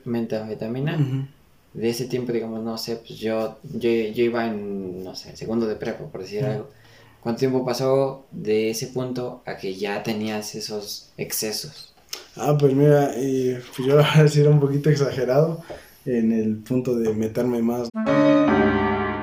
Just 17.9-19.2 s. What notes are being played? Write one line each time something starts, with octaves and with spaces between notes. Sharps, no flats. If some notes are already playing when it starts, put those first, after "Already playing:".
A3
D3 C#4 D#5
D2 G#2 G4